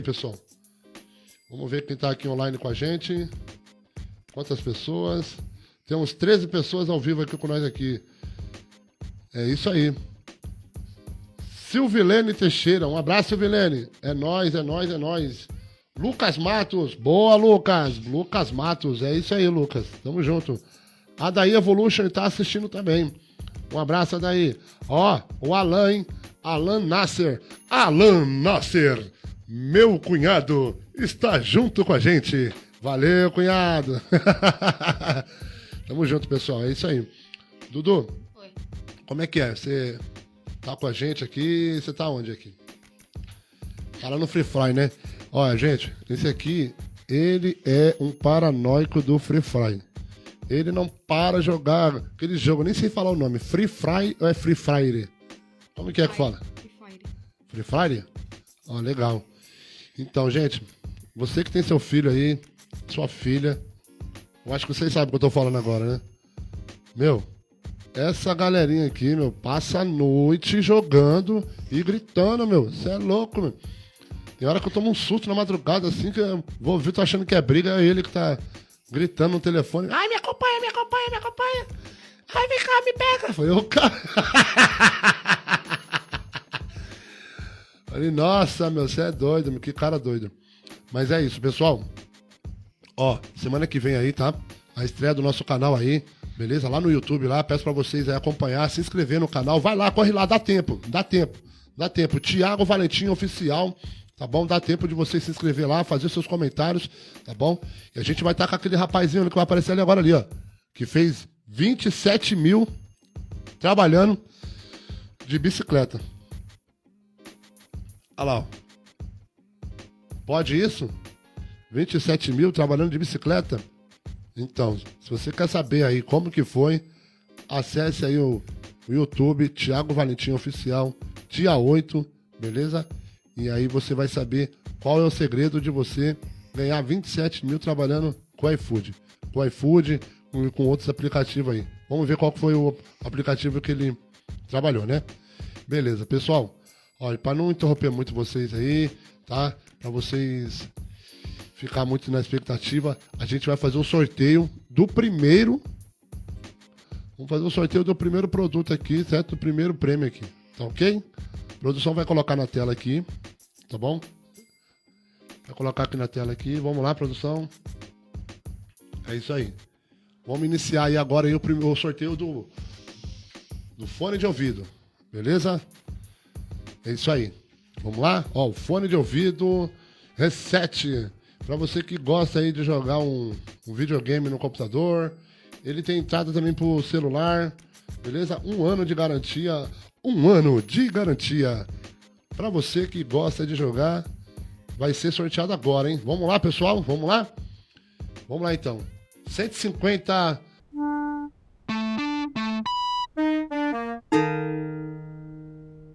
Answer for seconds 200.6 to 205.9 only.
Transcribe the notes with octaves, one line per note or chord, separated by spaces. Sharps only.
D4
A3
D4
A3
B5
D#4
D4
A#3
D#3 D#4 A4 D#5 F5